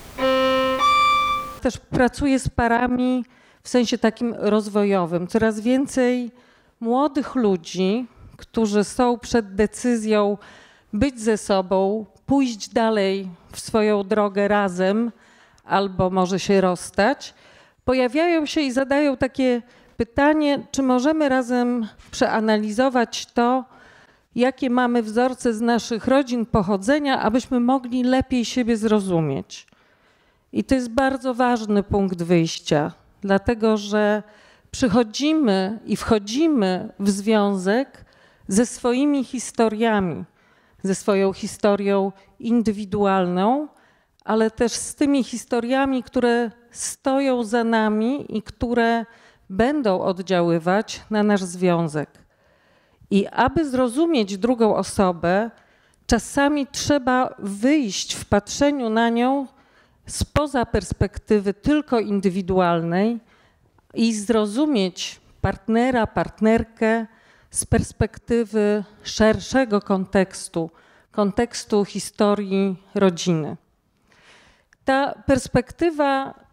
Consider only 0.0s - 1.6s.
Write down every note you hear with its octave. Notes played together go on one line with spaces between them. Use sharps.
C4
D6